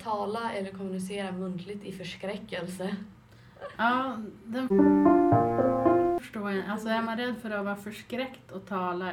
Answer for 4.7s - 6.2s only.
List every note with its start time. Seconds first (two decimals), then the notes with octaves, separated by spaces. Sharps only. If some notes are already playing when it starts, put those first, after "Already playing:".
Already playing: G3
4.79 D4
5.05 F4
5.32 A#2
5.58 C4
5.85 F4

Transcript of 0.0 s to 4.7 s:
tala eller kommunicera muntligt i förskräckelse. Ja, den